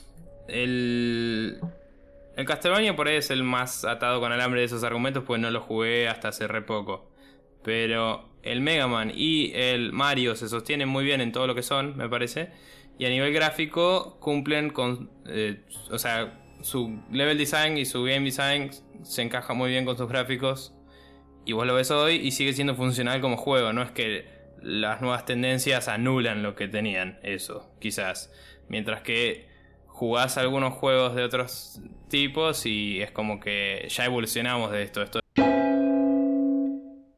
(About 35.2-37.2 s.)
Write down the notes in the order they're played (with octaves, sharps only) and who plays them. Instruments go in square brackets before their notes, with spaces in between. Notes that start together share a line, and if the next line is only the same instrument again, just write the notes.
[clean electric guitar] C#4 B4 C5 E5 G#5